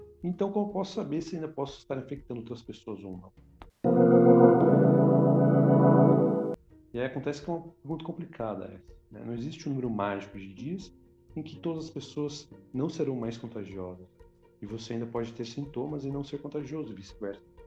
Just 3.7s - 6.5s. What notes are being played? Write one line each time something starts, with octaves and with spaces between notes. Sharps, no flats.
C3 F3 A#3 B3
C#3 E3 G3 A3 B3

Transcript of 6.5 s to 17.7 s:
E aí acontece que é uma pergunta complicada essa. Né? Não existe um número mágico de dias em que todas as pessoas não serão mais contagiosas. E você ainda pode ter sintomas e não ser contagioso, e vice-versa.